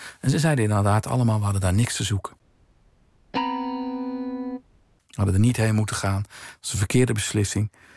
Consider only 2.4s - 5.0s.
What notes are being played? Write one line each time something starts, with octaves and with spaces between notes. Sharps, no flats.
B3 C4 A#5 B5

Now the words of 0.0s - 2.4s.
En ze zeiden inderdaad allemaal, we hadden daar niks te zoeken.